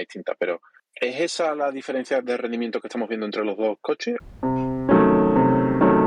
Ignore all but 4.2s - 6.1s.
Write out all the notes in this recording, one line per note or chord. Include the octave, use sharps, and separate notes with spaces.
C3
D#3 F#3 A3 C#4
C3
D#3 F#3 A3 C#4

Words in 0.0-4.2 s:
distinta, pero ¿es esa la diferencia de rendimiento que estamos viendo entre los dos coches